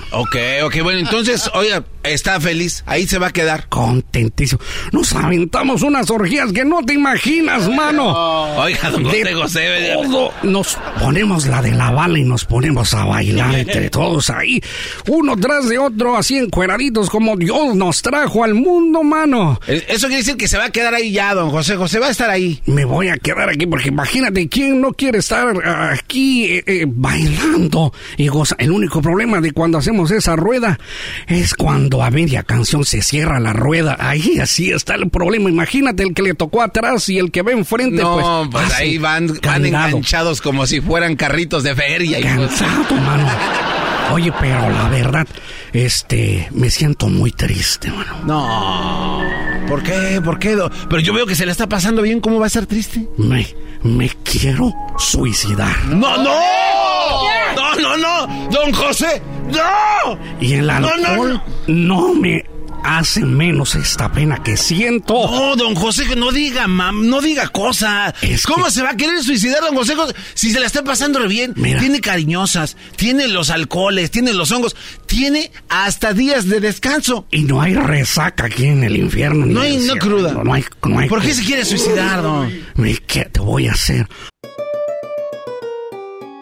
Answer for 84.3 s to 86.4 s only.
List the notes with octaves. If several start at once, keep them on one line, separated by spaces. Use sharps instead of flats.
C#5
D5
D5
E5
D5
C#5
C#5
B4
A#4
G4
C#4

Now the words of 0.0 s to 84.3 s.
Ok, ok, bueno, entonces, oiga, está feliz, ahí se va a quedar. Contentísimo. Nos aventamos unas orgías que no te imaginas, mano. Oiga, don De José. todo. Nos ponemos la de la bala y nos ponemos a bailar entre todos ahí, uno tras de otro, así encueraditos como Dios nos trajo al mundo, mano. Eh, Eso quiere decir que se va a quedar ahí ya, don José José, va a estar ahí. Me voy a quedar aquí porque imagínate quién no quiere estar ah, aquí eh, eh, bailando y goza. El único problema de cuando hacemos esa rueda es cuando a media canción se cierra la rueda. Ahí así está el problema. Imagínate el que le tocó atrás y el que ve enfrente. No, pues, hace ahí van, van enganchados como si fueran carritos de feria. y pues- Cansado, mano. Oye, pero la verdad, este, me siento muy triste, mano. No. ¿Por qué? ¿Por qué? Pero yo veo que se le está pasando bien, ¿cómo va a ser triste? Me, me quiero suicidar. ¡No, no! ¡No, no, no! ¡Don José! ¡No! Y el No, no, alcohol no, me hace menos esta pena que siento. No, don José, no diga, mam, no diga cosas. ¿Cómo se va a querer suicidar, don José? José? Si se la está pasando re bien, tiene cariñosas, tiene los alcoholes, tiene los hongos, tiene hasta días de descanso. Y no hay resaca aquí en el infierno. No hay- no cruda. No, no hay, no hay ¿Por qué se quiere suicidar, don? Me que te voy a hacer